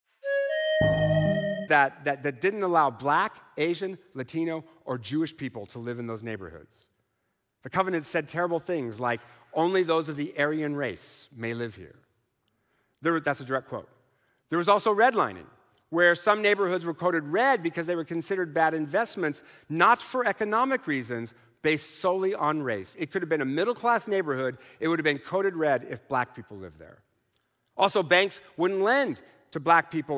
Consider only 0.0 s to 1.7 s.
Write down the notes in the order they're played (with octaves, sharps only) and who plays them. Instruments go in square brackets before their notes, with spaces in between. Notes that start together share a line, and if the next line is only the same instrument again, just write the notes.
[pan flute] C#5
D#5
[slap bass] G#1 D#3
G3